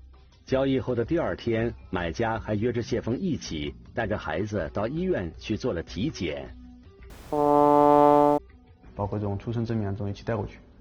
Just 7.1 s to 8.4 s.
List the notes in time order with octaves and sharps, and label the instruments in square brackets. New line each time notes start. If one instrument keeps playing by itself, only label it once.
[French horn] D3